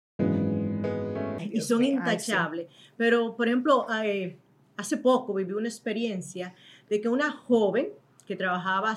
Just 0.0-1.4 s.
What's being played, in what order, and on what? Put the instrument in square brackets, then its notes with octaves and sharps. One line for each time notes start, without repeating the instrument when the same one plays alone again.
[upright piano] G#1 F#2 E3 [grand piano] G#3 B3
[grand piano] G#3 B3
A3 C#4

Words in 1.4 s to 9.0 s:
y son intachables. Pero, por ejemplo, eh, hace poco viví una experiencia de que una joven que trabajaba